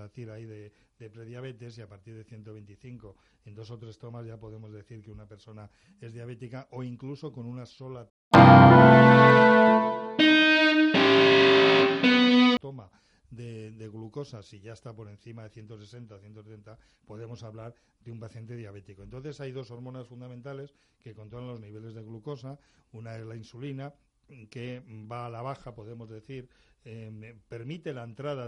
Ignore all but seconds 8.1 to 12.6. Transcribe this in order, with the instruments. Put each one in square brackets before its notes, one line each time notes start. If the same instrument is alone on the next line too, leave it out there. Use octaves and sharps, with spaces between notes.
[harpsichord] C2 [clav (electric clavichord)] G2 F3 [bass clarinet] A#3
[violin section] A3 [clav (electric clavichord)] F4 [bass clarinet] B4
[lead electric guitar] D#4
C#4 G4
B3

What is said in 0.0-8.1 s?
a decir, ahí de, de prediabetes y a partir de 125 en dos o tres tomas ya podemos decir que una persona es diabética o incluso con una sola